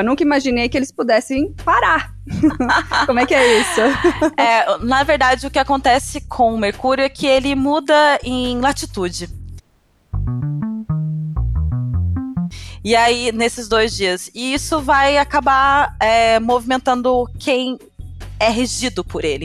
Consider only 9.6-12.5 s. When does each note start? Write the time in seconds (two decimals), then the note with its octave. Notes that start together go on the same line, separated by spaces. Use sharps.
10.14 G1
10.27 B2
10.42 D3
10.62 A3
10.90 D#3
11.36 A#1
11.55 D#2
11.72 B2
11.94 F2
12.16 C4
12.37 F3